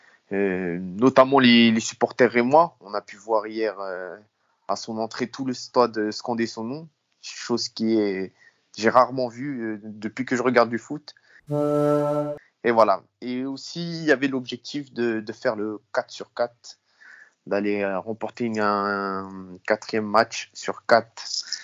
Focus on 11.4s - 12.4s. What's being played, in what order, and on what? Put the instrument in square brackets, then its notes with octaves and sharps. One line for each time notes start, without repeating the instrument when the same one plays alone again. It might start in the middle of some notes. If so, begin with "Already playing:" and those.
[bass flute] D3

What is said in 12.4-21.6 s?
Et voilà. Et aussi, il y avait l'objectif de, faire le 4 sur 4, d'aller remporter un quatrième match sur 4.